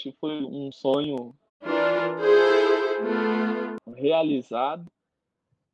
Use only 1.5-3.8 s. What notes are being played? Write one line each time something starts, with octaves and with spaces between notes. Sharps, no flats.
E3 D4 F4 A#4
E4 F4 G#4 A4 C5
A3 B3 F4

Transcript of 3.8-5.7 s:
realizado.